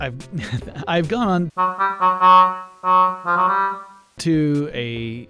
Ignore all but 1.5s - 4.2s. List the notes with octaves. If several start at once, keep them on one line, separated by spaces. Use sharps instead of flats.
F#3
G3
F#3
F#3
F#3
F3
F#3
G3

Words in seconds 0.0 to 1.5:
I've I've gone on